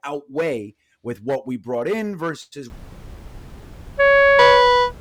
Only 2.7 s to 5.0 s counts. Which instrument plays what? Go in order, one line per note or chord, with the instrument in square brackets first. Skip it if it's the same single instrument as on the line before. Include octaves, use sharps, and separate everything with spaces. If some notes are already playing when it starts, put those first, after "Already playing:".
[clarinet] C#5
[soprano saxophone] B4